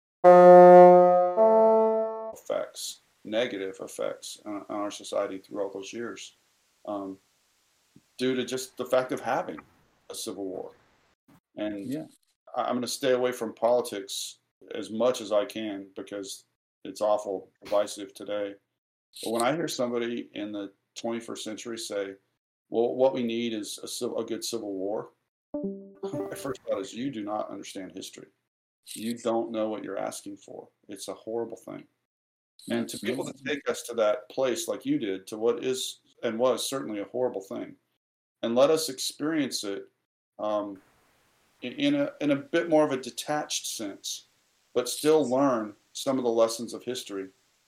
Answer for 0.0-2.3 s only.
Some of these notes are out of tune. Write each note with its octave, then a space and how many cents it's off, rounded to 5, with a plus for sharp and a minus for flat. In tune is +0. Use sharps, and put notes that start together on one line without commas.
F3 +40
A3 +10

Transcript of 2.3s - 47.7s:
effects, negative effects on, on our society through all those years, um, due to just the fact of having a civil war. And yeah. I'm going to stay away from politics as much as I can because it's awful divisive today. But when I hear somebody in the 21st century say, well, what we need is a, civil, a good civil war, my first thought is you do not understand history. You don't know what you're asking for. It's a horrible thing. And to be able to take us to that place like you did, to what is and was certainly a horrible thing, and let us experience it um, in a, in a bit more of a detached sense, but still learn some of the lessons of history.